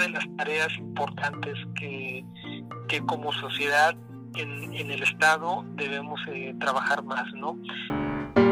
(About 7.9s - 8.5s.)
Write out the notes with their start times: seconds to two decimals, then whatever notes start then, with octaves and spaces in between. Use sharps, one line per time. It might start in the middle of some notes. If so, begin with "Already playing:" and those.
Already playing: E1 D2 D3
8.36 A#2 G3